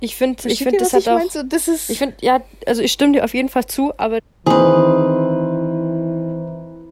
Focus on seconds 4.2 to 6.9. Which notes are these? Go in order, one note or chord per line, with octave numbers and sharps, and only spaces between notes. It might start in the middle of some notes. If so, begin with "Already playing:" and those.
D#3 E3 C4 G#4 B4 C5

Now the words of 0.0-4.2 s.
ich finde, ich finde, das hat auch. So, das ist ich finde, ja, also ich stimme dir auf jeden Fall zu, aber